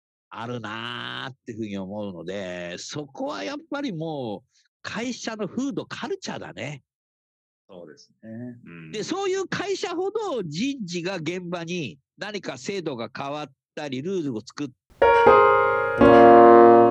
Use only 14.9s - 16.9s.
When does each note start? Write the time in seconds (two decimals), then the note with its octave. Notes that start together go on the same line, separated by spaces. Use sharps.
15.02 A#4 C#5
15.26 G#4 C5
16.00 A#2 C#4 F4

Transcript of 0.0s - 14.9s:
あるなーっていうふうに思うので、そこはやっぱりもう会社の風土、カルチャーだね。そうですね。うんで、そういう会社ほど人事が現場に何か制度が変わったり、ルールを作っ